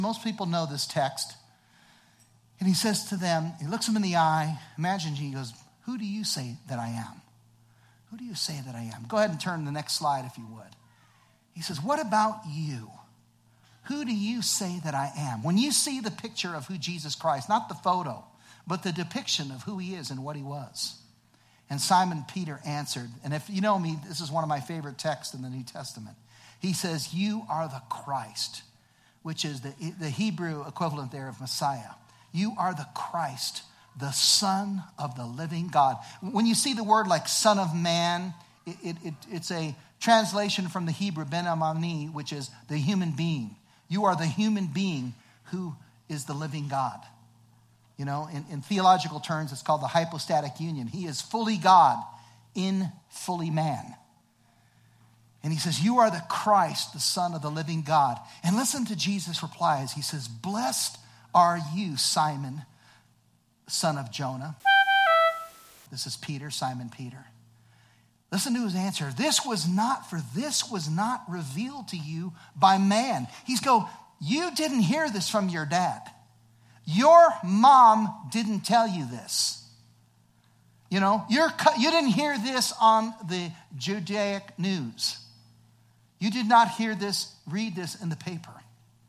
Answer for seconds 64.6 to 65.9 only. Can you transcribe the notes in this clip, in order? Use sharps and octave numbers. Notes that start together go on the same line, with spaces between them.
G5
G5
E5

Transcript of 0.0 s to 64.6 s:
Most people know this text. And he says to them, he looks them in the eye. Imagine he goes, Who do you say that I am? Who do you say that I am? Go ahead and turn the next slide if you would. He says, What about you? Who do you say that I am? When you see the picture of who Jesus Christ, not the photo, but the depiction of who he is and what he was. And Simon Peter answered, and if you know me, this is one of my favorite texts in the New Testament. He says, You are the Christ, which is the, the Hebrew equivalent there of Messiah. You are the Christ, the Son of the living God. When you see the word like Son of Man, it, it, it, it's a translation from the Hebrew Ben Amani, which is the human being. You are the human being who is the living God. You know, in, in theological terms, it's called the hypostatic union. He is fully God in fully man. And he says, You are the Christ, the Son of the living God. And listen to Jesus' replies. He says, Blessed are you, Simon, son of Jonah.